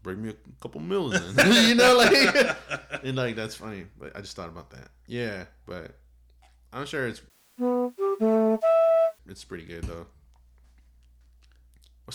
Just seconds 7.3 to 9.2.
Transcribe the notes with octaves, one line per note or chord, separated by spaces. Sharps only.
B3
G4
A3
E5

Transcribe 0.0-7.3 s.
bring me a couple million. you know, like and like that's funny. But I just thought about that. Yeah, but I'm sure it's